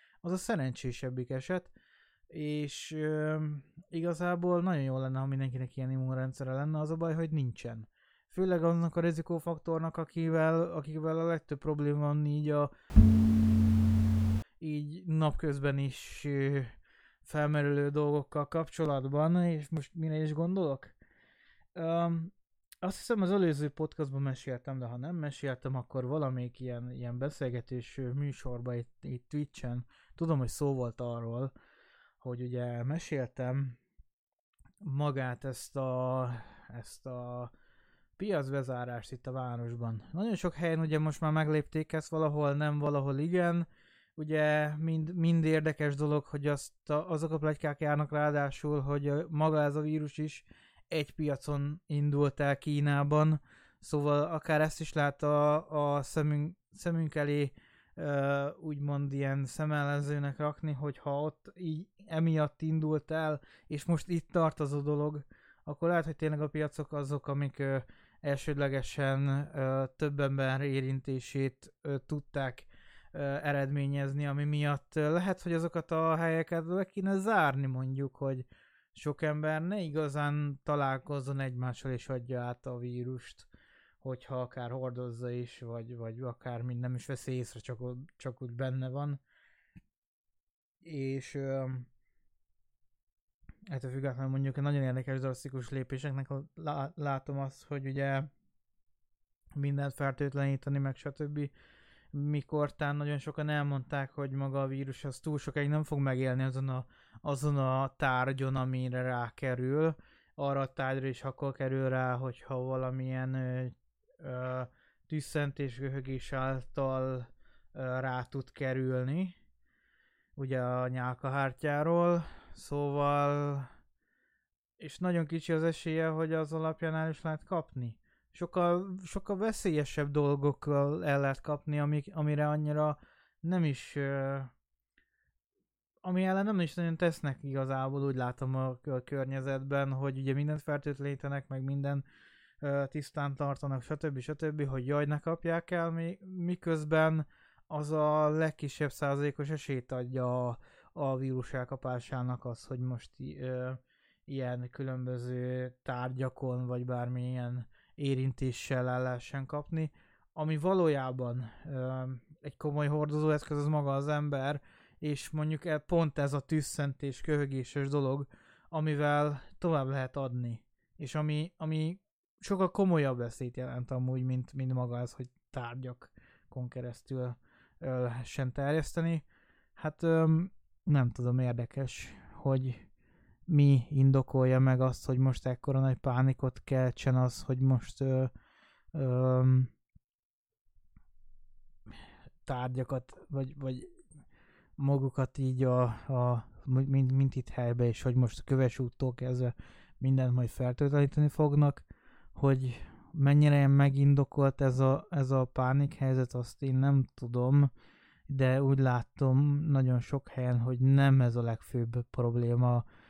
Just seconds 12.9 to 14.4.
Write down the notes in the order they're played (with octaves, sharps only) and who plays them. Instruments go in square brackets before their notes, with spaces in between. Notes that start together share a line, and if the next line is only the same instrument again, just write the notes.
[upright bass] F#2 A3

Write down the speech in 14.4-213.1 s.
így napközben is felmerülő dolgokkal kapcsolatban, és most mire is gondolok? Um, azt hiszem az előző podcastban meséltem, de ha nem meséltem, akkor valamelyik ilyen, ilyen beszélgetés műsorban itt, itt Twitch-en, tudom, hogy szó volt arról, hogy ugye meséltem magát ezt a, ezt a piacbezárást itt a városban. Nagyon sok helyen ugye most már meglépték ezt, valahol nem, valahol igen. Ugye mind, mind érdekes dolog, hogy azt a, azok a plegykák járnak ráadásul, hogy maga ez a vírus is egy piacon indult el Kínában, szóval akár ezt is lát a, a szemünk, szemünk elé úgymond ilyen szemellenzőnek rakni, hogyha ott így emiatt indult el, és most itt tart az a dolog, akkor lehet, hogy tényleg a piacok azok, amik elsődlegesen több ember érintését tudták eredményezni, ami miatt lehet, hogy azokat a helyeket le kéne zárni mondjuk, hogy sok ember ne igazán találkozzon egymással és adja át a vírust, hogyha akár hordozza is, vagy, vagy akár mind nem is veszi észre, csak, csak úgy benne van. És ettől függetlenül mondjuk egy nagyon érdekes drasztikus lépéseknek látom azt, hogy ugye mindent fertőtleníteni, meg stb mikortán nagyon sokan elmondták, hogy maga a vírus az túl sokáig nem fog megélni azon a, azon a tárgyon, amire rákerül. Arra a tárgyra is akkor kerül rá, hogyha valamilyen ö, ö, tüsszentés, röhögés által ö, rá tud kerülni. Ugye a nyálkahártyáról. Szóval és nagyon kicsi az esélye, hogy az alapján el is lehet kapni sokkal, sokkal veszélyesebb dolgokkal el lehet kapni, amik, amire annyira nem is ami ellen nem is nagyon tesznek igazából, úgy látom a, a környezetben, hogy ugye mindent fertőtlenítenek, meg minden uh, tisztán tartanak, stb. stb., hogy jaj, ne kapják el, mi, miközben az a legkisebb százalékos esélyt adja a, a vírus elkapásának az, hogy most uh, ilyen különböző tárgyakon, vagy bármilyen érintéssel el lehessen kapni, ami valójában egy komoly hordozóeszköz az maga az ember, és mondjuk e, pont ez a tüsszentés, köhögéses dolog, amivel tovább lehet adni, és ami, ami sokkal komolyabb veszélyt jelent amúgy, mint, mint maga ez, hogy tárgyakon keresztül ö, lehessen terjeszteni. Hát ö, nem tudom, érdekes, hogy mi indokolja meg azt, hogy most ekkora nagy pánikot keltsen az, hogy most ö, ö, tárgyakat, vagy, vagy magukat így a, a mint, mint itt helybe, és hogy most a köves úttól kezdve mindent majd fertőtleníteni fognak, hogy mennyire megindokolt ez a, ez a pánik helyzet, azt én nem tudom, de úgy látom nagyon sok helyen, hogy nem ez a legfőbb probléma